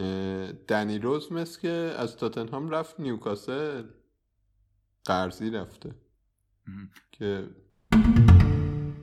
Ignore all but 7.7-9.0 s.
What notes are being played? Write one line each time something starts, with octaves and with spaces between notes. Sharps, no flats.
A3
A#3
A#2
F2
D3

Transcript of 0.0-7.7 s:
دنی روز مثل که از تاتنهام رفت نیوکاسل. قرضی رفته. که